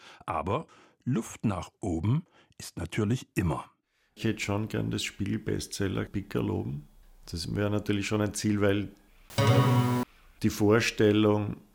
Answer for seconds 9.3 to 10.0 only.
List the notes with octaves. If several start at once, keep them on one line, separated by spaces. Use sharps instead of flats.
C#3
B2